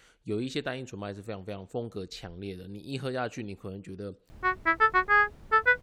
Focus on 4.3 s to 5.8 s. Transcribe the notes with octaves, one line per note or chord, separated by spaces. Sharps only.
F#4
E4
A4
F#4
G#4
A4
B4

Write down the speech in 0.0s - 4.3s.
有一些单一纯麦是非常非常风格强烈的，你一喝下去，你可能觉得。